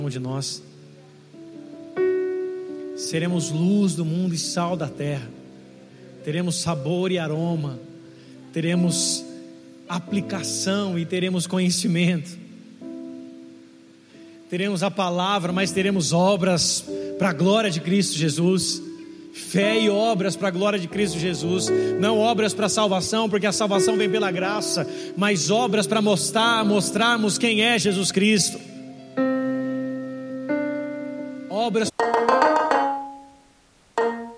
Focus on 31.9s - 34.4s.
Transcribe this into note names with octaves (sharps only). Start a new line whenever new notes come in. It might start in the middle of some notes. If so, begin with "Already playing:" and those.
A#3
A#3
C4
D#4
D#4
C#4
A#3